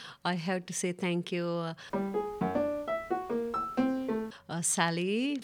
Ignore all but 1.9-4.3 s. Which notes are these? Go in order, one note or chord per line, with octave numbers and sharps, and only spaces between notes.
G3
G#4
F#2
D4
E5
F#4
A#3
E6
C4
A3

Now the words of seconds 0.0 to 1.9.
I have to say thank you, uh,